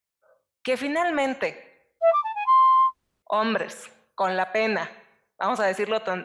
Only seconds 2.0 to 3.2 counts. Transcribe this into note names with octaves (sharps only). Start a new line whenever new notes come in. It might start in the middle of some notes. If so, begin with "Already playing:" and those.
E5
D6
A5
G#5
C6